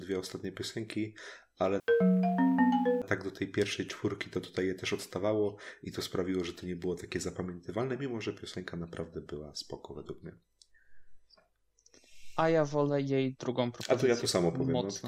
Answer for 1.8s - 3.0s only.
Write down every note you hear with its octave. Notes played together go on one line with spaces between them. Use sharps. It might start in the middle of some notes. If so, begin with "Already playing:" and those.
A#4
F#3
F5
C4
B3
G#5
B4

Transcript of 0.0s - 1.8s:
dwie ostatnie piosenki, ale